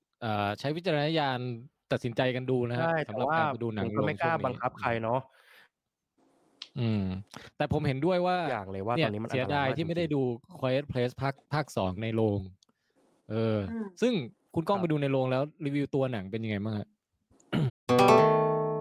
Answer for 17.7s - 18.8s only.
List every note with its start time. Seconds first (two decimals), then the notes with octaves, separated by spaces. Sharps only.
17.89 B2
17.99 G3
18.08 A3
18.18 D#3